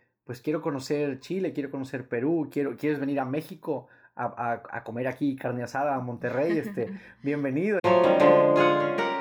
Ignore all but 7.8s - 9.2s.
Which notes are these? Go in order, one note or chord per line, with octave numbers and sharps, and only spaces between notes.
F3 F#3 A3 C#5
D#3 G3 C#4
D3 F3 G#3
F4 G#4 F5 F#5
C#4
G4 A#4 F#5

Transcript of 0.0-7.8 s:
pues quiero conocer Chile, quiero conocer Perú, quiero, quieres venir a México a, comer aquí carne asada a Monterrey, este, bienvenido.